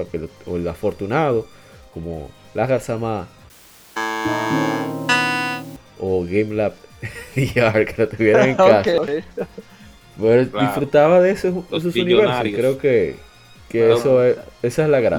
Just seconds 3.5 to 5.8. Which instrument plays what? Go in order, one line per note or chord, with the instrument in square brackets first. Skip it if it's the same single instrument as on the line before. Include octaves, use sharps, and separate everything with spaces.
[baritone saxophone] A2
[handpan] A#2 D#4 E4
D#3 C4 C#4
[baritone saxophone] B3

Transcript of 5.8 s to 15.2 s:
o Game Lab VR que lo tuvieran en casa. disfrutaba de esos, esos universos. Creo que, que eso es, esa es la gracia.